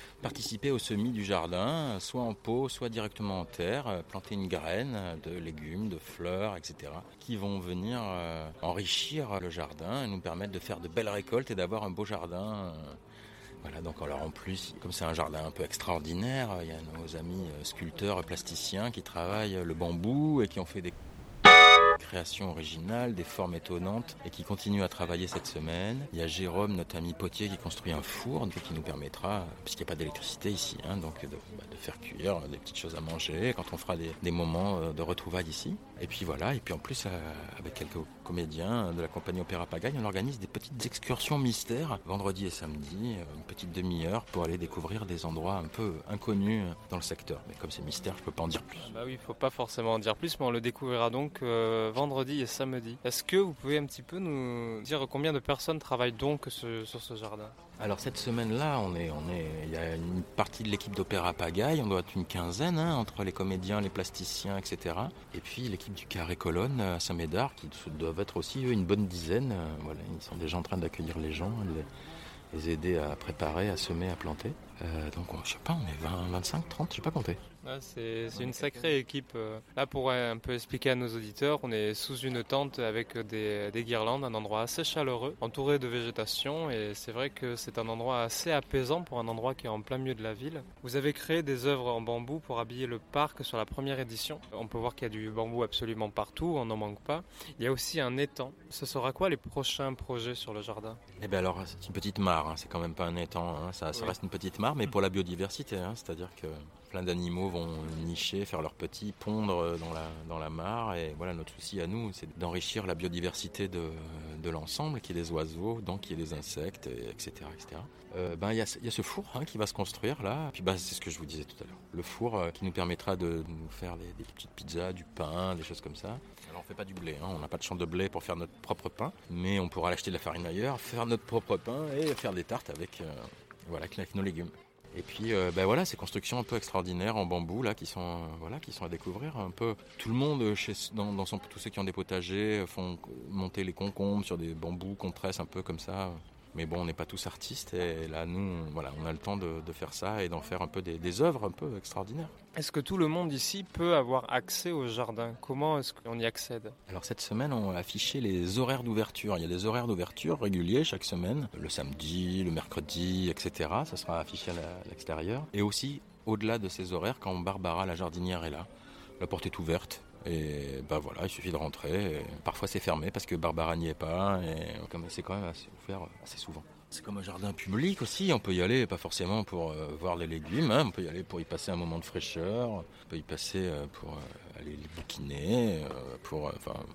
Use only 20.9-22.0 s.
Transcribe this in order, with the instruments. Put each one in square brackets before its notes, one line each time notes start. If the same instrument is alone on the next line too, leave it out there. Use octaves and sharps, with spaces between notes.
[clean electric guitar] G#4 B4 D5 [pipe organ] F#5 D#6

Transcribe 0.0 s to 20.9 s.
participer aux semis du jardin, soit en pot, soit directement en terre, euh, planter une graine de légumes, de fleurs, etc., qui vont venir enrichir le jardin et nous permettre de faire de belles récoltes et d'avoir un beau jardin. Euh, Voilà, donc alors en plus, comme c'est un jardin un peu extraordinaire, il y a nos amis euh, sculpteurs, plasticiens qui travaillent le bambou et qui ont fait des